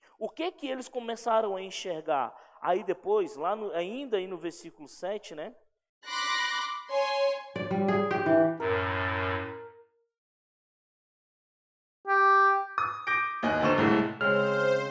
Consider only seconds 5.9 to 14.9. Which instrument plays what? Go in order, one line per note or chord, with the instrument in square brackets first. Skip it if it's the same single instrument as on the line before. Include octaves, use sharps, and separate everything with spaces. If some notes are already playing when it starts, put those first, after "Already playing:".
[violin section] B5 C6 D6 F#6 A#6
C#5 G#5 C6
[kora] D5
G3
G#4
G4
E3
[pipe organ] F#2 A2 [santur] A#4
[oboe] G4
[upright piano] D#6
D6 G6 A#6 D7
D#2 D#5 G#5 F#6
F1 D3 C5 C#6 E7
C2 A2 G#3 A3
[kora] C#3 G#3 C4 [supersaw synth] C5 [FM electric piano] F6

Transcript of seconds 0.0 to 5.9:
O que que eles começaram a enxergar? Aí depois, lá no, ainda aí no versículo 7, né?